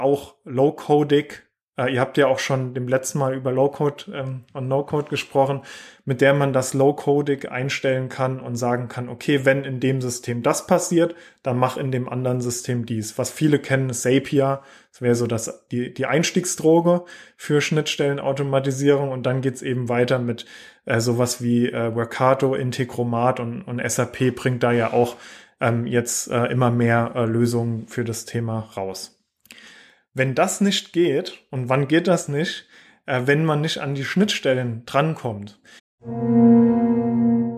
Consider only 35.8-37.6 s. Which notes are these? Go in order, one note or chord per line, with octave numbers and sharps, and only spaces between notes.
B2 A#3